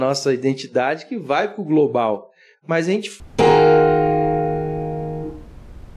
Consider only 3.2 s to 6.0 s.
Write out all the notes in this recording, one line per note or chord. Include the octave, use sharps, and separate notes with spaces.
D#3 A#3 D#4 F4 F#4 G#4